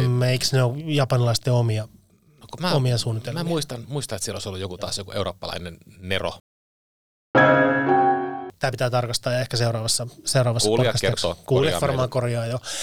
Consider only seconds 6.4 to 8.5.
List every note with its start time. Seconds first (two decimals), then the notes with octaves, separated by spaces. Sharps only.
7.35 C#3 C5 D#5 E6 G#6
7.86 F#4 G5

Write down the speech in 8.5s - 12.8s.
Tämä pitää tarkastaa ja ehkä seuraavassa, seuraavassa Kuulijat kertoo, Kuulijat varmaan meitä. korjaa jo.